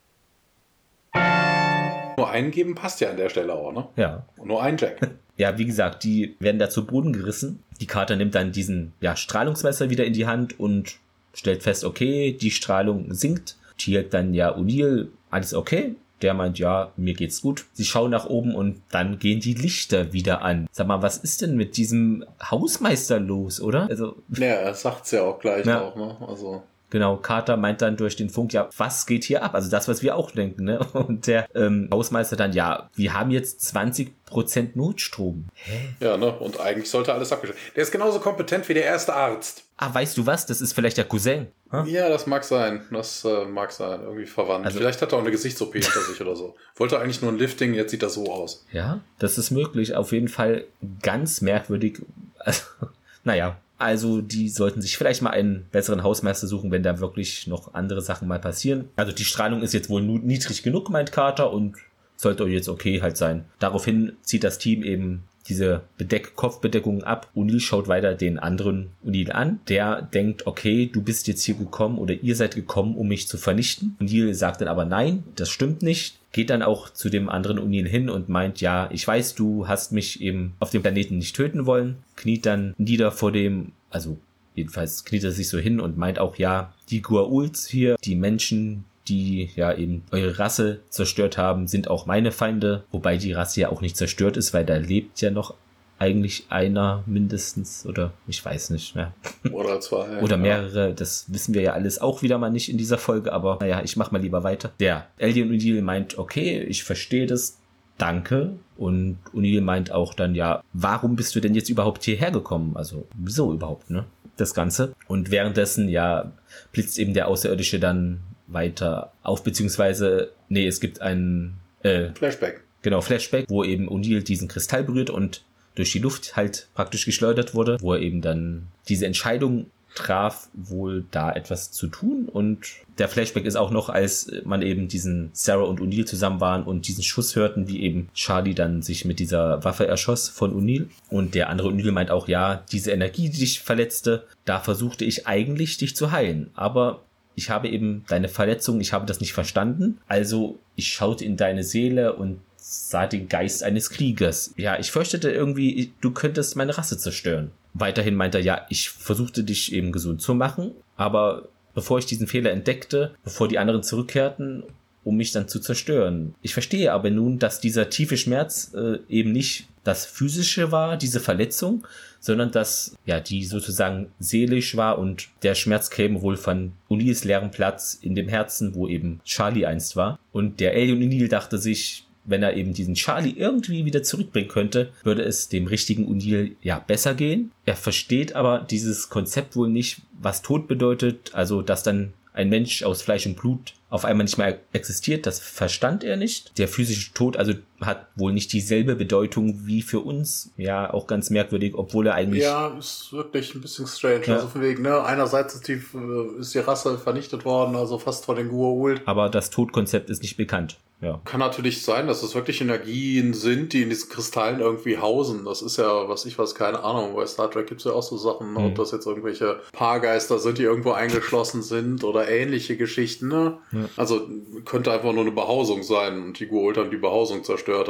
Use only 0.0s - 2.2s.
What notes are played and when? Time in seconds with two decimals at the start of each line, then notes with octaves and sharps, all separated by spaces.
1.15 D3 F3 F#4 C#5 D5 F5 A5 F6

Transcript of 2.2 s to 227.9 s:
nur einen geben, passt ja an der Stelle auch, ne? Ja. Und nur ein Jack. Ja, wie gesagt, die werden da zu Boden gerissen. Die Kater nimmt dann diesen ja, Strahlungsmesser wieder in die Hand und stellt fest, okay, die Strahlung sinkt. Tiert dann ja O'Neill, alles okay. Der meint, ja, mir geht's gut. Sie schauen nach oben und dann gehen die Lichter wieder an. Sag mal, was ist denn mit diesem Hausmeister los, oder? Also. Ja, er sagt's ja auch gleich ja. auch, ne? Also. Genau, Carter meint dann durch den Funk, ja, was geht hier ab? Also das, was wir auch denken, ne? Und der ähm, Hausmeister dann, ja, wir haben jetzt 20% Notstrom. Hä? Ja, ne? Und eigentlich sollte alles abgeschaltet. Der ist genauso kompetent wie der erste Arzt. Ah, weißt du was? Das ist vielleicht der Cousin. Hm? Ja, das mag sein. Das äh, mag sein. Irgendwie verwandt. Also, vielleicht hat er auch eine Gesichts-OP hinter sich oder so. Wollte eigentlich nur ein Lifting, jetzt sieht er so aus. Ja, das ist möglich. Auf jeden Fall ganz merkwürdig. Also, naja, also die sollten sich vielleicht mal einen besseren Hausmeister suchen, wenn da wirklich noch andere Sachen mal passieren. Also die Strahlung ist jetzt wohl niedrig genug, meint Carter, und sollte euch jetzt okay halt sein. Daraufhin zieht das Team eben diese Bedeck Kopfbedeckung ab. Unil schaut weiter den anderen Unil an. Der denkt, okay, du bist jetzt hier gekommen oder ihr seid gekommen, um mich zu vernichten. Unil sagt dann aber nein, das stimmt nicht. Geht dann auch zu dem anderen Unil hin und meint, ja, ich weiß, du hast mich eben auf dem Planeten nicht töten wollen. Kniet dann nieder vor dem, also jedenfalls kniet er sich so hin und meint auch, ja, die Guauls hier, die Menschen, die ja eben eure Rasse zerstört haben, sind auch meine Feinde, wobei die Rasse ja auch nicht zerstört ist, weil da lebt ja noch eigentlich einer mindestens oder ich weiß nicht mehr. Oder zwei. oder mehrere, das wissen wir ja alles auch wieder mal nicht in dieser Folge, aber naja, ich mach mal lieber weiter. Der Alien O'Neill meint, okay, ich verstehe das, danke. Und O'Neill meint auch dann, ja, warum bist du denn jetzt überhaupt hierher gekommen? Also, wieso überhaupt, ne? Das Ganze. Und währenddessen, ja, blitzt eben der Außerirdische dann weiter auf, beziehungsweise, nee, es gibt ein äh, Flashback. Genau, Flashback, wo eben O'Neill diesen Kristall berührt und durch die Luft halt praktisch geschleudert wurde, wo er eben dann diese Entscheidung traf, wohl da etwas zu tun. Und der Flashback ist auch noch, als man eben diesen Sarah und O'Neill zusammen waren und diesen Schuss hörten, wie eben Charlie dann sich mit dieser Waffe erschoss von O'Neill. Und der andere O'Neill meint auch, ja, diese Energie, die dich verletzte, da versuchte ich eigentlich, dich zu heilen. Aber ich habe eben deine Verletzung, ich habe das nicht verstanden. Also ich schaute in deine Seele und sah den Geist eines Kriegers. Ja, ich fürchtete irgendwie, du könntest meine Rasse zerstören. Weiterhin meinte er, ja, ich versuchte dich eben gesund zu machen, aber bevor ich diesen Fehler entdeckte, bevor die anderen zurückkehrten, um mich dann zu zerstören. Ich verstehe aber nun, dass dieser tiefe Schmerz äh, eben nicht das physische war, diese Verletzung, sondern dass ja die sozusagen seelisch war und der Schmerz käme wohl von Unis leeren Platz in dem Herzen, wo eben Charlie einst war. Und der Alien O'Neill dachte sich, wenn er eben diesen Charlie irgendwie wieder zurückbringen könnte, würde es dem richtigen O'Neill ja besser gehen. Er versteht aber dieses Konzept wohl nicht, was Tod bedeutet, also dass dann ein Mensch aus Fleisch und Blut auf einmal nicht mehr existiert, das verstand er nicht. Der physische Tod also hat wohl nicht dieselbe Bedeutung wie für uns. Ja, auch ganz merkwürdig, obwohl er eigentlich. Ja, ist wirklich ein bisschen strange. Ja. Also von wegen, ne, einerseits ist die, äh, ist die Rasse vernichtet worden, also fast vor den Gua'uld. Aber das Todkonzept ist nicht bekannt. Ja. Kann natürlich sein, dass es wirklich Energien sind, die in diesen Kristallen irgendwie hausen. Das ist ja, was ich weiß, keine Ahnung. Bei Star Trek gibt's ja auch so Sachen, mhm. ob das jetzt irgendwelche Paargeister sind, die irgendwo eingeschlossen sind oder ähnliche Geschichten. Ne? Ja. Also könnte einfach nur eine Behausung sein und die Goult haben die Behausung zerstört.